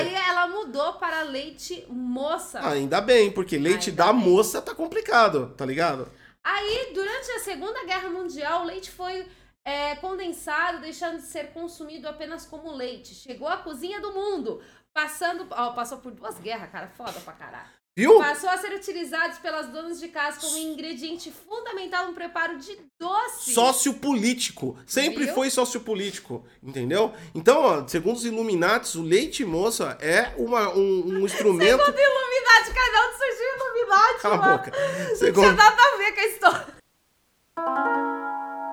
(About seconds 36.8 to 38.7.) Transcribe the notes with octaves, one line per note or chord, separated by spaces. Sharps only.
E4
C4
C#4
A#4
C#4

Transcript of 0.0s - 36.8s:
aí ela mudou para leite moça. Ainda bem, porque leite Ainda da bem. moça tá complicado, tá ligado? Aí, durante a Segunda Guerra Mundial, o leite foi é, condensado, deixando de ser consumido apenas como leite. Chegou à cozinha do mundo, passando. Ó, passou por duas guerras, cara. Foda pra caralho. Viu? Passou a ser utilizado pelas donas de casa como ingrediente fundamental no preparo de doce. Sociopolítico. Sempre Viu? foi sociopolítico, entendeu? Então, ó, segundo os Illuminates, o leite moça é uma, um, um instrumento. Segundo Illuminati, cada um surgiu Illuminati, Cala a mano. boca. Não tinha Segundo, nada a ver com a história.